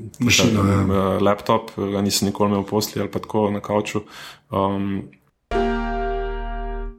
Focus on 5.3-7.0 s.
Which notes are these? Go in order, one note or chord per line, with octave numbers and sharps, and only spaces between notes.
D#1 A#3 G4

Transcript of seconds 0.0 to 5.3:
Mašino, ja. uh, laptop, ga nisem nikoli imel v posli ali pa tako na kavču. Um,